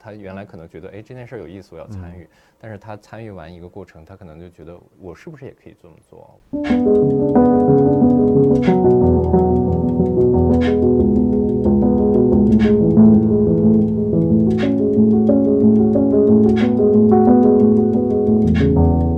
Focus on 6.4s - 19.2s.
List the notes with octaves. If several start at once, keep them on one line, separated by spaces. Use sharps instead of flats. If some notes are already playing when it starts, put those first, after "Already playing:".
D4
B3
G#3
C#3
D4
B3
G#3
C#3
D4
B3
G#3
C#3
B3
F#3
B2
E2
B3
F#3
B2
E2
B3
F#3
B2
E2
B3
G#3
B2
C#2
B3
G#3
B2
C#2
B3
G#3
B2
C#2
A2
G#3
E3
A2
A2
G#3
E3
A2
A2
G#3
E3
A2
F#4
C#4
G#3
A2
F#4
C#4
G#3
A2
F#4
C#4
G#3
A2
F#4
B3
G#3
A2
F#4
B3
G#3
A2
F#4
B3
G#3
A2
E1
C#3
E2